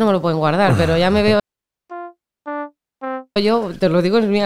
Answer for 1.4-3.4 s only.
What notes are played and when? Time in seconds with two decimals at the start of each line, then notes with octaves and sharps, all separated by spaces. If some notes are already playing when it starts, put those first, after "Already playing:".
1.91 F4
2.47 D4
3.02 C4